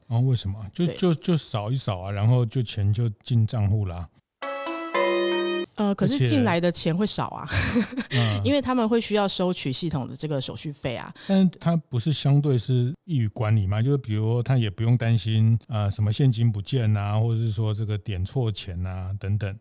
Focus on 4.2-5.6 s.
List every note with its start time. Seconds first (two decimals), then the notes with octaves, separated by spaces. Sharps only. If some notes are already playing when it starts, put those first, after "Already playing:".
4.42 C#4 E5
4.66 E4
4.94 G3 F4 B4 C#5 D#5 B5 C6
5.31 D#4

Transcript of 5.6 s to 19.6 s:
呃，可是进来的钱会少啊，嗯、 因为他们会需要收取系统的这个手续费啊。但是它不是相对是易于管理嘛？就是比如说他也不用担心啊、呃，什么现金不见啊，或者是说这个点错钱啊等等。